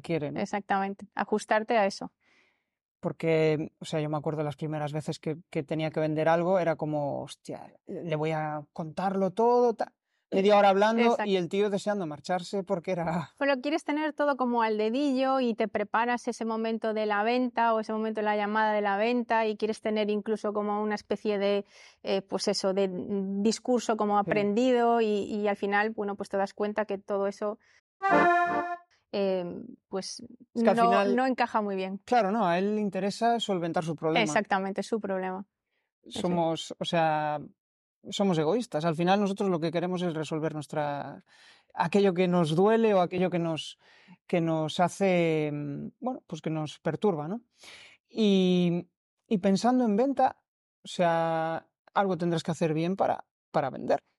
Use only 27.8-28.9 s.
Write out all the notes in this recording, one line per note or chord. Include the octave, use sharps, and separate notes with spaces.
G4
G#2 F3 A#3 D4 F4
G#2 F3 A#3 D4